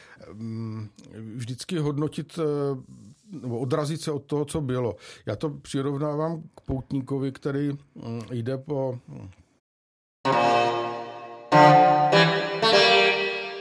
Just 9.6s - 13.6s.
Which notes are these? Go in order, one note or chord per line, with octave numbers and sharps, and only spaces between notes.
C3
A#2
D3 F3
E3 G3
A3
G3 A#3